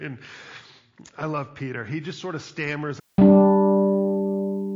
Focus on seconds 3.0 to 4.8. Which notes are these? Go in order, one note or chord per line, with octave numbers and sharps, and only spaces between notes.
G3 D4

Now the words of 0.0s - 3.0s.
And I love Peter. He just sort of stammers.